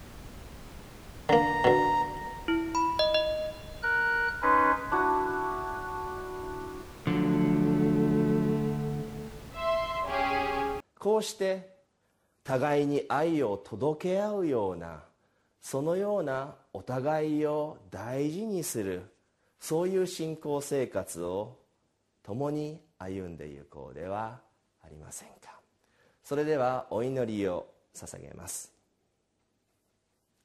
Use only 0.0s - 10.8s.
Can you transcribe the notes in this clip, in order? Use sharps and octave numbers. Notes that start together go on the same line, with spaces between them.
D3 A#3 A#5
B2 D3
E4
B5
D#5
D#5
A#4 F#6
C#4 D#4 B4 C6
D4 E4 F#4
D3 F3 F#3 A3
E5 C6
C#4 G4 G#4